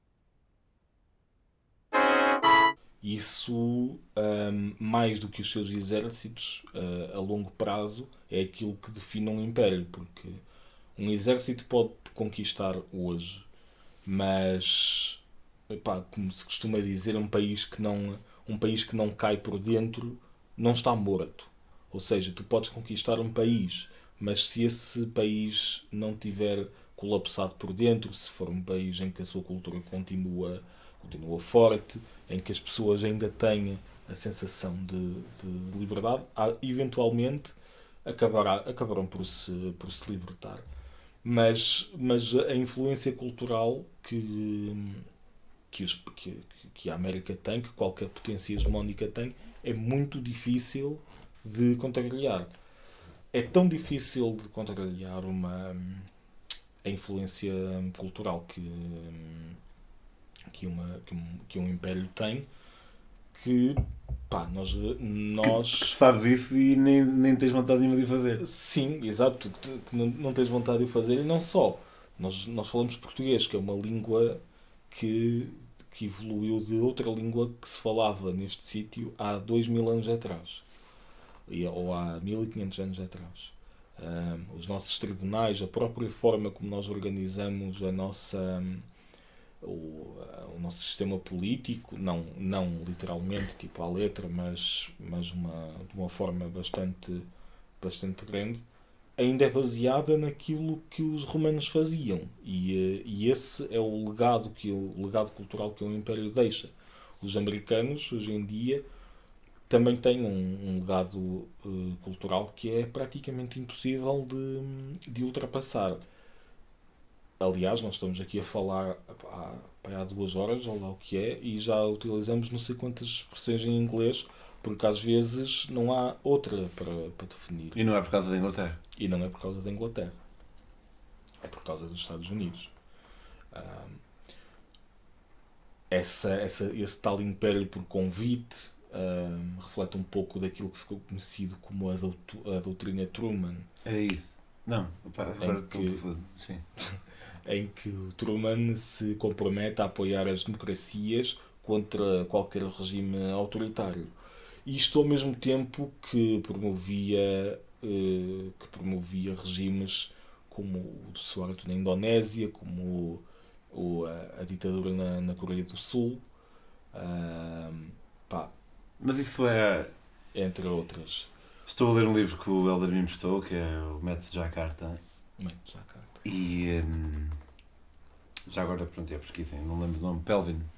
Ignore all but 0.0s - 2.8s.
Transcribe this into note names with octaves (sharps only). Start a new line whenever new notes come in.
C4 C#4 D#4 F#4 G#4 C5
C#3 E4 A4 B5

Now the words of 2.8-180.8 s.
Isso, um, mais do que os seus exércitos, uh, a longo prazo, é aquilo que define um império, porque um exército pode conquistar hoje, mas, epá, como se costuma dizer, um país que não, um país que não cai por dentro não está morto. Ou seja, tu podes conquistar um país, mas se esse país não tiver colapsado por dentro, se for um país em que a sua cultura continua, continua forte, em que as pessoas ainda têm a sensação de, de liberdade, eventualmente acabará, acabarão por se, por se libertar. Mas, mas a influência cultural que, que, os, que, que a América tem, que qualquer potência hegemónica tem, é muito difícil de contrariar. É tão difícil de contrariar uma a influência cultural que que, uma, que, um, que um império tem que pá, nós, nós sabes isso e nem, nem tens vontade nenhuma de fazer. Sim, exato, que não, não tens vontade de fazer e não só. Nós, nós falamos português, que é uma língua que, que evoluiu de outra língua que se falava neste sítio há dois mil anos atrás ou há 1500 anos atrás. Um, os nossos tribunais, a própria forma como nós organizamos a nossa, o, o nosso sistema político, não, não literalmente, tipo à letra, mas, mas uma, de uma forma bastante, bastante grande, ainda é baseada naquilo que os romanos faziam. E, eh, e esse é o legado, que o legado cultural que o Império deixa. Os americanos, hoje em dia, também têm um, um legado uh, cultural que é praticamente impossível de, de ultrapassar. Aliás, nós estamos aqui a falar há, há duas horas, ou lá o que é, e já utilizamos não sei quantas expressões em inglês, porque às vezes não há outra para, para definir. E não é por causa da Inglaterra. E não é por causa da Inglaterra. É por causa dos Estados Unidos. Um, essa, essa, esse tal império por convite um, reflete um pouco daquilo que ficou conhecido como a, doutrina Truman. É isso. Não, opa, agora em que, Sim. em que o Truman se compromete a apoiar as democracias contra qualquer regime autoritário. Isto ao mesmo tempo que promovia, eh, que promovia regimes como o do Suharto na Indonésia, como o, a, a ditadura na, na Coreia do Sul. pá, Mas isso é. Entre outras. Estou a ler um livro que o Elder me emprestou, que é o Método Jakarta. Método Jakarta. E. Um, já agora, pronto, é pesquisa, não lembro do nome. Belvin.